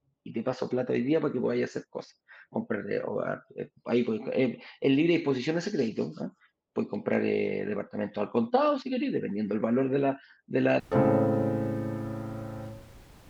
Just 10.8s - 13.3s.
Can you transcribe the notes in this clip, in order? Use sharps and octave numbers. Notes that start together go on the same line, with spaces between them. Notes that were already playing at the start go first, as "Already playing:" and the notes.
A2 C#3 G#3 C4 A4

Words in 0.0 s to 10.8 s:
Y te paso plata hoy día para que podáis hacer cosas. Comprar hogar, eh, ahí pues, eh, en libre disposición ese crédito. ¿eh? Puedes comprar eh, departamentos al contado, si queréis, dependiendo del valor de la, de la,